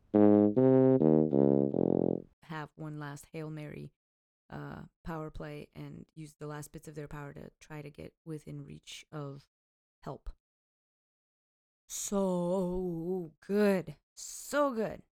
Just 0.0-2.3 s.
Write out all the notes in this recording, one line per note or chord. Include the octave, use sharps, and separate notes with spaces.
G#2
C3
D#2
C#2
F1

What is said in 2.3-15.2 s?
have one last hail mary uh, power play and use the last bits of their power to try to get within reach of help. So good, so good.